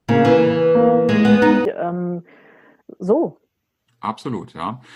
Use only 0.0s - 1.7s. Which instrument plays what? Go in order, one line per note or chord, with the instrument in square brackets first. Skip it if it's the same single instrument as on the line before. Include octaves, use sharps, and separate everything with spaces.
[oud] C#3 [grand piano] A#3
[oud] E3
[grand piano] A#3
[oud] G#3
B3
D#4